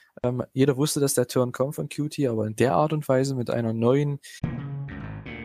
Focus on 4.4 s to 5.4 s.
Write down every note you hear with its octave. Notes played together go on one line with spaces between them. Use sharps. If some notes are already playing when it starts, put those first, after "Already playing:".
B2 E3 A#3 B3
C#3
C#2 F#2
G#1 G#2
D2 A#2